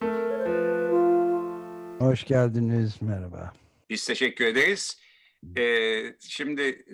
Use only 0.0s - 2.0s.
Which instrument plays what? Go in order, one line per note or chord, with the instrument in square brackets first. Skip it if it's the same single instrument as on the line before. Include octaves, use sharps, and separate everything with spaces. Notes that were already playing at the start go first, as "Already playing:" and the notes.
[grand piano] A3 [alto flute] A#4
[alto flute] C#5
C5
[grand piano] F3 [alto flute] B4
[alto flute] F4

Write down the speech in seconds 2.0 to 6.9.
Hoş geldiniz, merhaba. Biz teşekkür ederiz. Ee, şimdi